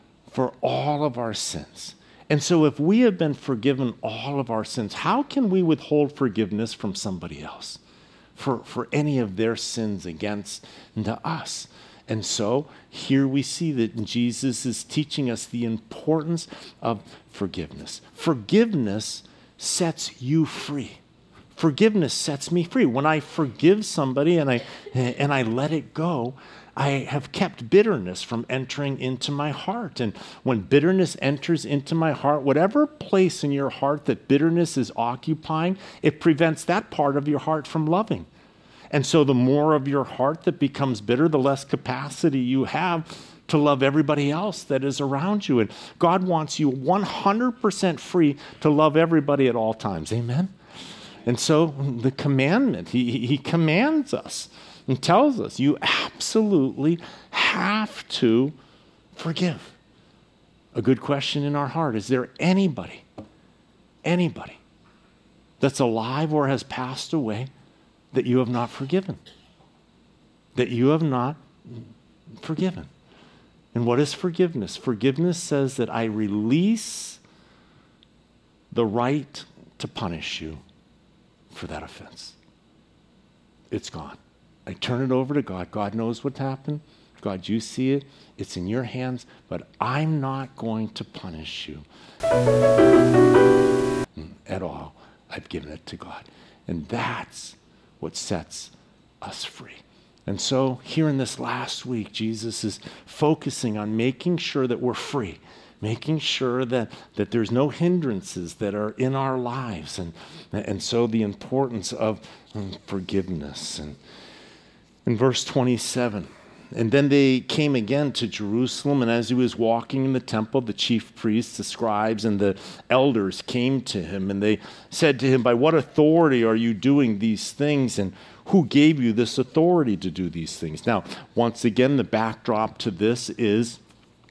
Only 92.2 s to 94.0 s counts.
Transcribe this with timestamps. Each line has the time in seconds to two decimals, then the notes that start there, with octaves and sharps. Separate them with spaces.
92.23 E5
92.31 B2 B4 D5
92.46 A4 C#5
92.62 C#5 E5
92.78 E4 G4
92.93 B2 E4 G4
93.13 D4 F#4
93.34 G4 B4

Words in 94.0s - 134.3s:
at all. I've given it to God. And that's what sets us free. And so, here in this last week, Jesus is focusing on making sure that we're free, making sure that, that there's no hindrances that are in our lives. And, and so, the importance of um, forgiveness. And in verse 27, and then they came again to Jerusalem, and as he was walking in the temple, the chief priests, the scribes, and the elders came to him, and they said to him, By what authority are you doing these things? And who gave you this authority to do these things? Now, once again, the backdrop to this is